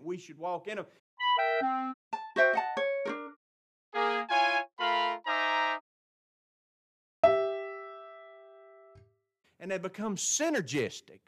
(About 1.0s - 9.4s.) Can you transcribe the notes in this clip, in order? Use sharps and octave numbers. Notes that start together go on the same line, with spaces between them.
B5
A#4 E5 G5
C4
A5
F#4 C5 E5 G5
D#5 F#5 A5
C#5
D4 F#4 A#4
A#3 G#4
E4 F4 C#5 G#5
A3 F4 A#4 F5 B5
D#4 C5 E5 G#5 A#5 D6
G4 E5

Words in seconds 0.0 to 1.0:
that we should walk in them.